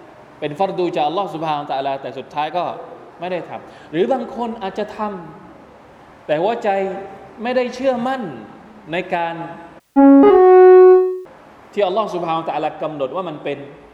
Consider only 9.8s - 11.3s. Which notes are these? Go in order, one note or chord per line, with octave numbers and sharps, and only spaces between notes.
C#4
G#4
F#4